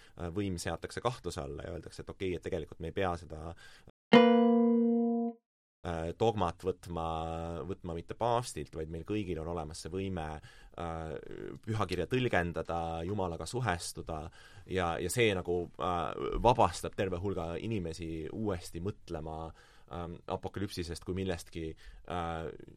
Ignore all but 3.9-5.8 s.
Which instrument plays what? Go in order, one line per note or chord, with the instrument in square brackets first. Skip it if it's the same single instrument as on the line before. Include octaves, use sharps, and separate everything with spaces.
[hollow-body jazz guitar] A#3 B4